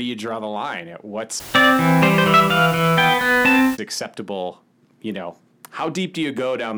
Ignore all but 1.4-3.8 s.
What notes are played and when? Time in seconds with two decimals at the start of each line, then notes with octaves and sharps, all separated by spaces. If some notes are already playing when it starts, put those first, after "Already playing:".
1.55 C4 D5
1.79 E3
2.02 G3 C5
2.18 C5
2.26 E3
2.34 E5
2.50 E3 F5
2.74 E3
2.97 B3 G5
3.21 B3
3.45 C4 A5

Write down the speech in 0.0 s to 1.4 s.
you draw the line at what's